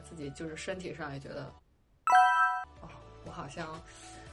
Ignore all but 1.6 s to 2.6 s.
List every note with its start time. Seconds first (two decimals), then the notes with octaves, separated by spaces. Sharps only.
2.07 E6
2.10 B5
2.12 F#5
2.15 G6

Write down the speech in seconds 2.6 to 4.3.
哦。我好像